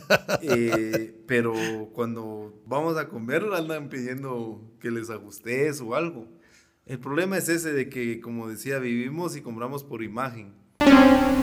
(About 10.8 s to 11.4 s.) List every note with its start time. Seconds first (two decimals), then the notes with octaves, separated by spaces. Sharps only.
10.81 D4
10.87 C#4
10.92 C4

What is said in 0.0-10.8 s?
Eh, pero cuando vamos a comer andan pidiendo que les ajustes o algo. El problema es ese de que, como decía, vivimos y compramos por imagen